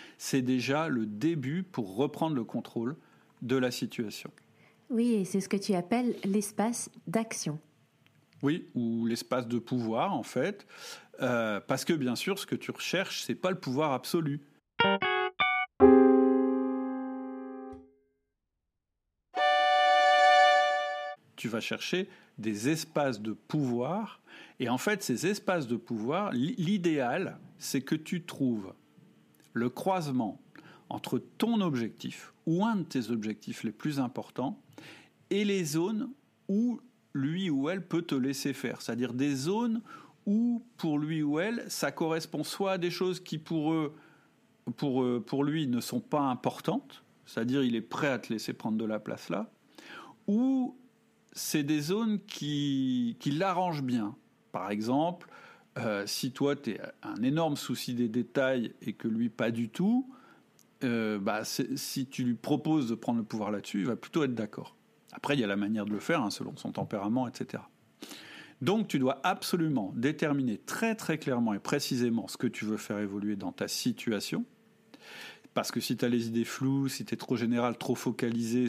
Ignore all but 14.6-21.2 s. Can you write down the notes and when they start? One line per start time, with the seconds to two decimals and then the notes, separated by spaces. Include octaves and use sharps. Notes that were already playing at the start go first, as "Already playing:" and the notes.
14.80 G3 A#4
15.02 F#4 G#4
15.40 F#5 D6
15.80 C4 G4 G#4
19.36 D5 F#5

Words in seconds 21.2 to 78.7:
Tu vas chercher des espaces de pouvoir, et en fait, ces espaces de pouvoir, l'idéal, c'est que tu trouves le croisement entre ton objectif ou un de tes objectifs les plus importants et les zones où lui ou elle peut te laisser faire, c'est-à-dire des zones où pour lui ou elle, ça correspond soit à des choses qui pour eux pour, euh, pour lui ne sont pas importantes, c'est-à-dire il est prêt à te laisser prendre de la place là, ou c'est des zones qui, qui l'arrangent bien. Par exemple, euh, si toi tu es un énorme souci des détails et que lui pas du tout, euh, bah, si tu lui proposes de prendre le pouvoir là-dessus, il va plutôt être d'accord. Après, il y a la manière de le faire, hein, selon son tempérament, etc. Donc tu dois absolument déterminer très très clairement et précisément ce que tu veux faire évoluer dans ta situation. Parce que si tu as les idées floues, si tu es trop général, trop focalisé